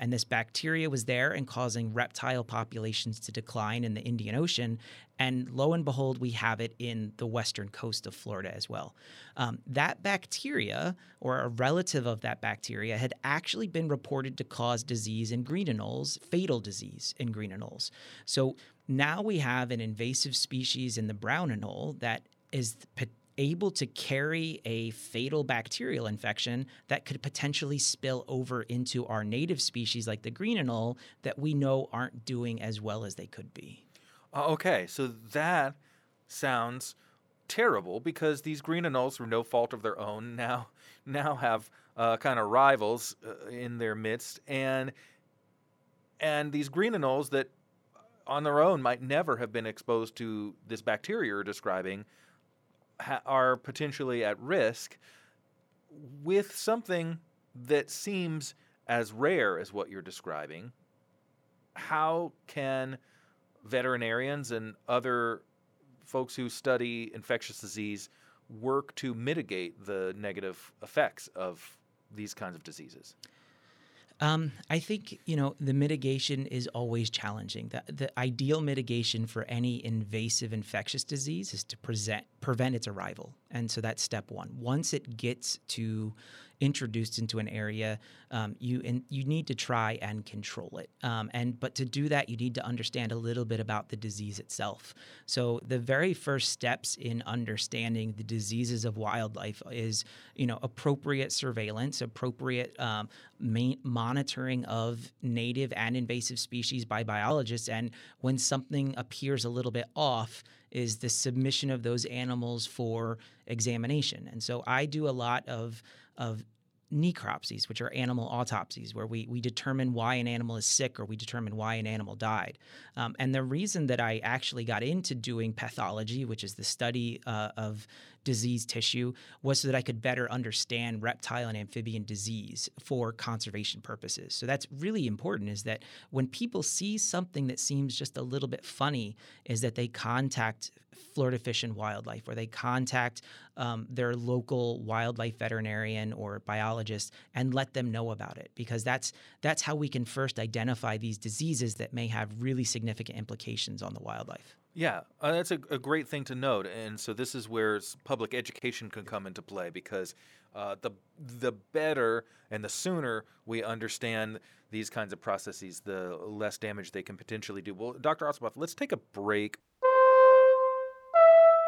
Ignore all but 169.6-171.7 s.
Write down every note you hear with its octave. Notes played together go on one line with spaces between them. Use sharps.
C5
E5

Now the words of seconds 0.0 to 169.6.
and this bacteria was there and causing reptile populations to decline in the Indian Ocean and lo and behold, we have it in the western coast of Florida as well. Um, that bacteria, or a relative of that bacteria, had actually been reported to cause disease in green anoles, fatal disease in green anoles. So now we have an invasive species in the brown anole that is able to carry a fatal bacterial infection that could potentially spill over into our native species like the green anole that we know aren't doing as well as they could be. Uh, okay, so that sounds terrible because these green anoles, through no fault of their own, now now have uh, kind of rivals uh, in their midst, and and these green anoles that on their own might never have been exposed to this bacteria you're describing ha- are potentially at risk. with something that seems as rare as what you're describing, how can veterinarians and other folks who study infectious disease work to mitigate the negative effects of these kinds of diseases? Um, I think you know the mitigation is always challenging. The, the ideal mitigation for any invasive infectious disease is to present, prevent its arrival, and so that's step one. Once it gets to introduced into an area, um, you and you need to try and control it. Um, and but to do that, you need to understand a little bit about the disease itself. So the very first steps in understanding the diseases of wildlife is you know appropriate surveillance, appropriate um, monitoring of native and invasive species by biologists, and when something appears a little bit off is the submission of those animals for examination. And so I do a lot of of necropsies, which are animal autopsies, where we, we determine why an animal is sick or we determine why an animal died. Um, and the reason that I actually got into doing pathology, which is the study uh, of diseased tissue was so that I could better understand reptile and amphibian disease for conservation purposes. So that's really important is that when people see something that seems just a little bit funny, is that they contact Florida Fish and Wildlife or they contact um, their local wildlife veterinarian or biologist and let them know about it because that's that's how we can first identify these diseases that may have really significant implications on the wildlife. Yeah, uh, that's a, a, great thing to note, and so this is where public education can come into play because uh, the the better and the sooner we understand these kinds of processes, the less damage they can potentially do. Well, Dr. Ossiboff, let's take a break